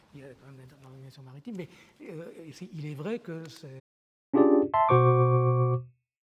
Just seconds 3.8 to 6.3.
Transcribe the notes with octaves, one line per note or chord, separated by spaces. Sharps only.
C#4 D4 F4 G4 G#4 D5
E5 A5 C6
B2 F#4 C5 C#6 D6